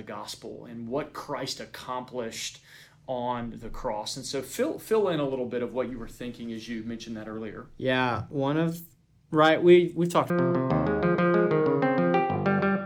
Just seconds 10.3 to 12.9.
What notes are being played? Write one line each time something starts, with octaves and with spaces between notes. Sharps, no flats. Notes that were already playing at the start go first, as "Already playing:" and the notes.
Already playing: F3
C3
C3
D#2
G#3
F3
F3
G#3
D#3
C#3
C4
F3
G4
G1
G3
G3